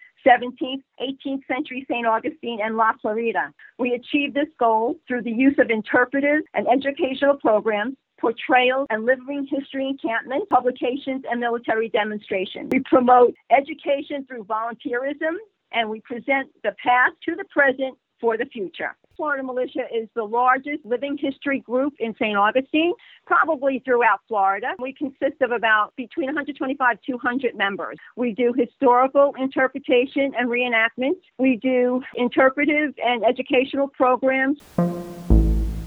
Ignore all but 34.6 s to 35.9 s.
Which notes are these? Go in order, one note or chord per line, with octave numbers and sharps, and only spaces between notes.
F3
A1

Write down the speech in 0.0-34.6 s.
17th, 18th century St. Augustine, and La Florida. We achieved this goal through the use of interpreters and educational programs, portrayals and living history encampments, publications, and military demonstrations. We promote education through volunteerism, and we present the past to the present for the future. Florida Militia is the largest living history group in St. Augustine, probably throughout Florida. We consist of about between 125 200 members. We do historical interpretation and reenactment. We do interpretive and educational programs.